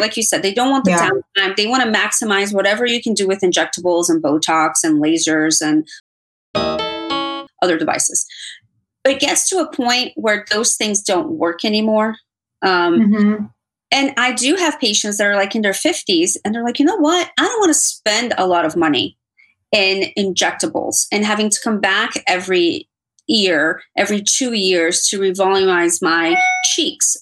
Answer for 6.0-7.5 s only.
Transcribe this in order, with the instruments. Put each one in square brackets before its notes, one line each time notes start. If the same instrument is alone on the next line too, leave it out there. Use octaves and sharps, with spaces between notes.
[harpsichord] D#2 D#6 [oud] E4 D#5
[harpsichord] A4
C#4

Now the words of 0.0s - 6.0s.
Like you said, they don't want the Yeah. downtime. They want to maximize whatever you can do with injectables and Botox and lasers and